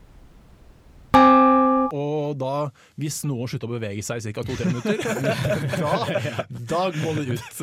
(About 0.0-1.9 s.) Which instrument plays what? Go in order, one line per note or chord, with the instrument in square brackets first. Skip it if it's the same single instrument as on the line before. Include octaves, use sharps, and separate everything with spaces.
[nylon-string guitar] C4 [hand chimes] G#5 D6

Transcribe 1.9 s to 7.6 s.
Og da, hvis noen slutter å bevege seg i ca. to-tre minutter, da, da må det ut.